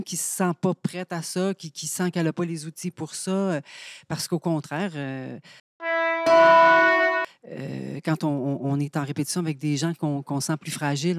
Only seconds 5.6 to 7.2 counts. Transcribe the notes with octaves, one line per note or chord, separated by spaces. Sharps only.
E4
E4 F#4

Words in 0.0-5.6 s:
qui se sent pas prête à ça, qui, qui sent qu'elle n'a pas les outils pour ça. euh, Parce qu'au contraire, euh,